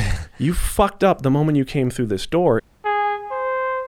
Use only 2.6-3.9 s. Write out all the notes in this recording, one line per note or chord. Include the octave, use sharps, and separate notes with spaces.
G#4
C5